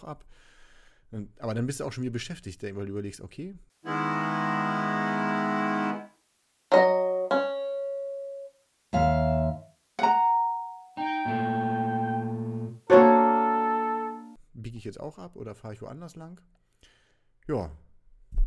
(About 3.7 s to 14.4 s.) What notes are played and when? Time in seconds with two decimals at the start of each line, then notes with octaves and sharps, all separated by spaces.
3.85 D#3 G#3 B3 E4
6.72 F#3 D#5
7.31 C#4
8.93 D#2 E5 F5
9.99 F#5 A#5
10.97 D#4 G5
11.25 A#2 A3
12.90 A#3 D4 F#4 A4 C5 C#5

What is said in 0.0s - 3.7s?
ab. Aber dann bist du auch schon wieder beschäftigt, weil du überlegst, okay,